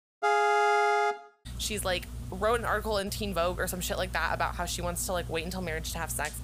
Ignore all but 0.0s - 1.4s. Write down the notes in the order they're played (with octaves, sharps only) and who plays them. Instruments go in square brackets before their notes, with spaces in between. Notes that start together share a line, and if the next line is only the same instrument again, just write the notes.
[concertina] G#4 F5